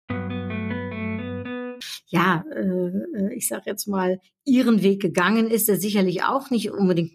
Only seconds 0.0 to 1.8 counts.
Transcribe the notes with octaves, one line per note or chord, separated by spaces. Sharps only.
G2 F#3 B3
B3
A3
B3
A3
B3
B3